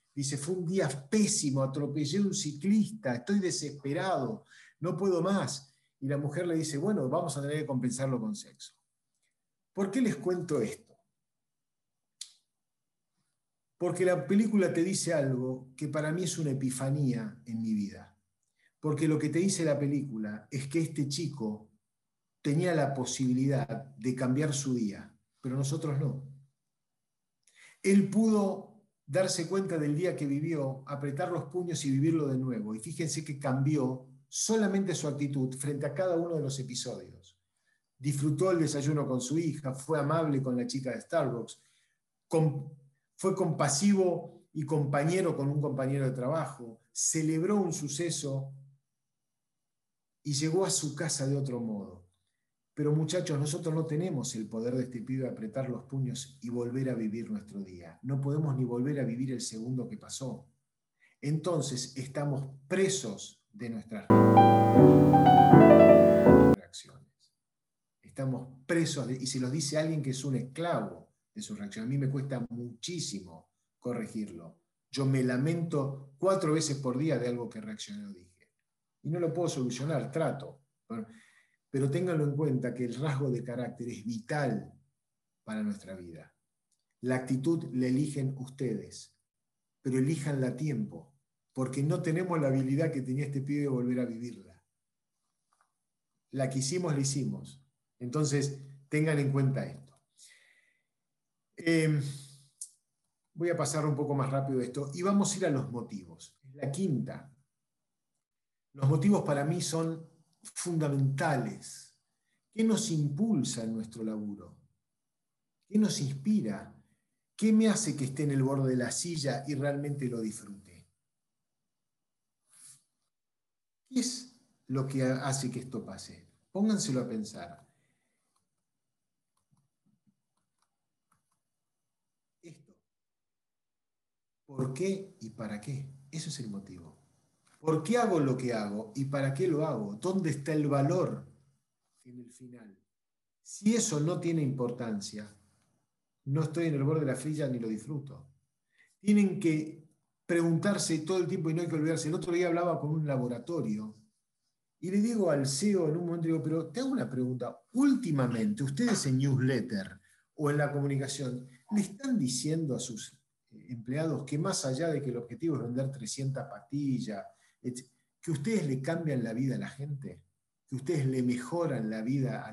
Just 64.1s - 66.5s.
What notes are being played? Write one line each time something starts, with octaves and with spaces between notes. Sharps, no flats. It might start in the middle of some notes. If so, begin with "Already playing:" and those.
Already playing: A2 G3 B3
G5
F#2 D3 F#3 B3
G5
F#5
G5
F#2 E3 A3 F#5
E5
D5
E5
D5
E2 C#3 F#3 A3 B4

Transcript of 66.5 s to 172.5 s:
reacciones. Estamos presos, y se los dice alguien que es un esclavo de su reacción. A mí me cuesta muchísimo corregirlo. Yo me lamento cuatro veces por día de algo que reaccioné o dije. Y no lo puedo solucionar, trato. Pero ténganlo en cuenta que el rasgo de carácter es vital para nuestra vida. La actitud la eligen ustedes, pero elíjanla a tiempo, porque no tenemos la habilidad que tenía este pibe de volver a vivirla. La que hicimos, la hicimos. Entonces, tengan en cuenta esto. Em, voy a pasar un poco más rápido esto y vamos a ir a los motivos. La quinta. Los motivos para mí son fundamentales. ¿Qué nos impulsa en nuestro laburo? ¿Qué nos inspira? ¿Qué me hace que esté en el borde de la silla y realmente lo disfrute? ¿Qué es lo que hace que esto pase? Pónganselo a pensar. ¿Por qué y para qué? Eso es el motivo. ¿Por qué hago lo que hago y para qué lo hago? ¿Dónde está el valor en el final? Si eso no tiene importancia, no estoy en el borde de la frilla ni lo disfruto. Tienen que preguntarse todo el tiempo y no hay que olvidarse. El otro día hablaba con un laboratorio y le digo al CEO en un momento, digo, pero te hago una pregunta. Últimamente, ustedes en newsletter o en la comunicación, ¿le están diciendo a sus empleados que más allá de que el objetivo es vender 300 pastillas, que ustedes le cambian la vida a la gente? ¿Que ustedes le mejoran la vida a